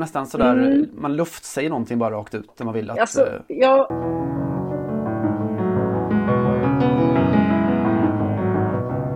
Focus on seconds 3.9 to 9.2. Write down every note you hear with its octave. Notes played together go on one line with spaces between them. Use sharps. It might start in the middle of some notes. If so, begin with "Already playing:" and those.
Already playing: B1 E2
E3
C#3
F#1
F#3
D4
A3
A2
G#2
A3
F#3
A1
E2
G#3
B2
E1
C#3
B3
E3
F#2
G#3
E4
B3
A2
G#2
G#1
F#3
G#1
B2
C#2